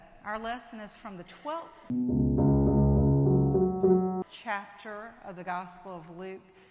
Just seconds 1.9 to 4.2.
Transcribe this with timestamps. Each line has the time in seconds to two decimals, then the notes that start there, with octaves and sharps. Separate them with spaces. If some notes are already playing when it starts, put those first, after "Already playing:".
Already playing: B2
2.08 C#2
2.37 C#2
2.66 C#2
2.96 C#2
3.26 F#3
3.54 F#3
3.83 F#3